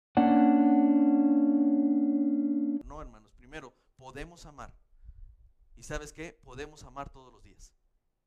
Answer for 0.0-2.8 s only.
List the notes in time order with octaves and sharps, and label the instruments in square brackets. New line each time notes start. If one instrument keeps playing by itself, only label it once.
[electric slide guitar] A#3 C#4 D4 F#5